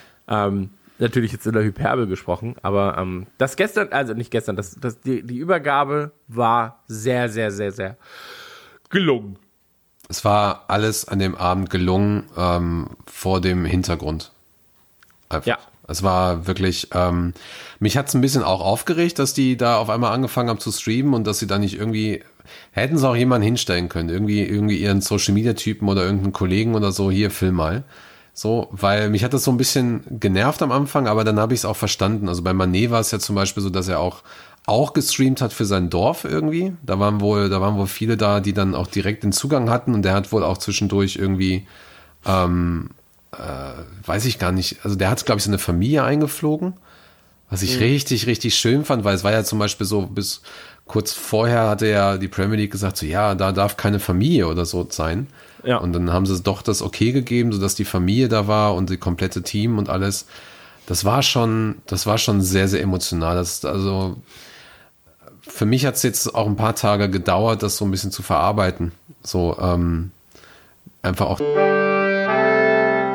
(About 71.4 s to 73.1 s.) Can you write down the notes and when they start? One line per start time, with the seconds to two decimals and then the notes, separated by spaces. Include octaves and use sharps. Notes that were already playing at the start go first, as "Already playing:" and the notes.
Already playing: D3
71.55 G3 G4
72.26 C3 G3 A3 A4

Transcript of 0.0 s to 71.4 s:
ähm, natürlich jetzt in der Hyperbel gesprochen, aber ähm, das gestern, also nicht gestern, das, das, die, die Übergabe war sehr, sehr, sehr, sehr gelungen. es war alles an dem Abend gelungen ähm, vor dem Hintergrund. Einfach. Ja. Es war wirklich, ähm, mich hat es ein bisschen auch aufgeregt, dass die da auf einmal angefangen haben zu streamen und dass sie da nicht irgendwie, hätten sie auch jemanden hinstellen können, irgendwie, irgendwie ihren Social Media Typen oder irgendeinen Kollegen oder so, hier, film mal. So, weil mich hat das so ein bisschen genervt am Anfang, aber dann habe ich es auch verstanden. Also bei Manet war es ja zum Beispiel so, dass er auch auch gestreamt hat für sein Dorf irgendwie. Da waren wohl, da waren wohl viele da, die dann auch direkt den Zugang hatten und der hat wohl auch zwischendurch irgendwie, ähm, äh, weiß ich gar nicht, also der hat, glaube ich, so eine Familie eingeflogen, was ich mhm. richtig, richtig schön fand, weil es war ja zum Beispiel so, bis kurz vorher hatte ja die Premier League gesagt, so ja, da darf keine Familie oder so sein. Ja. Und dann haben sie doch das okay gegeben, sodass die Familie da war und die komplette Team und alles. Das war schon, das war schon sehr, sehr emotional. Das, also, für mich hat es jetzt auch ein paar Tage gedauert, das so ein bisschen zu verarbeiten. So, ähm, einfach auch